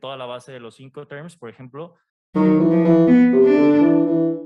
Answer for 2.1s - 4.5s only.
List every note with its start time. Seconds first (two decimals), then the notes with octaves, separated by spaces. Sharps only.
2.35 D#3 F#3
2.59 E3
2.71 F3
2.84 E3
3.08 B3
3.33 C3
3.44 D4
3.57 D3
3.81 E3
4.06 E3